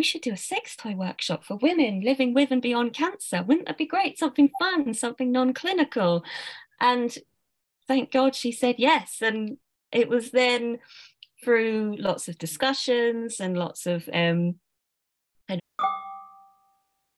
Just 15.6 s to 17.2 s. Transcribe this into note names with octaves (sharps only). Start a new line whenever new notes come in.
G5 D6 D#6